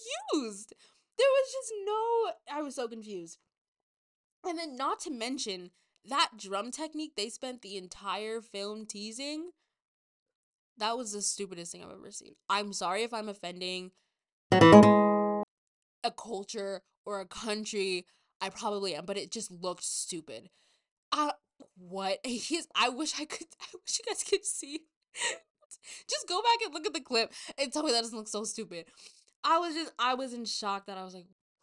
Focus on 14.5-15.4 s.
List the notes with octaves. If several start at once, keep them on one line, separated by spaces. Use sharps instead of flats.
F#3
E3
G#3
G#3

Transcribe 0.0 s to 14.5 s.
Confused. There was just no. I was so confused. And then, not to mention, that drum technique they spent the entire film teasing that was the stupidest thing I've ever seen. I'm sorry if I'm offending